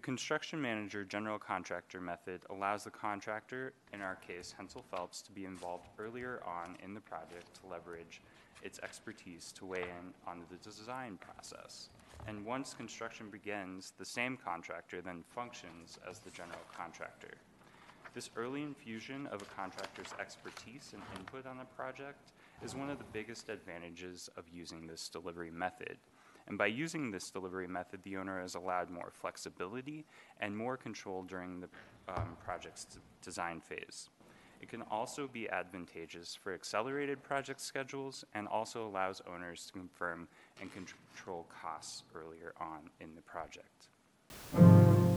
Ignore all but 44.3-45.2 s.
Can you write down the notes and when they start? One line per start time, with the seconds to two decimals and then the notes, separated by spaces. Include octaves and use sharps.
44.53 G#2 C3 D#3 F3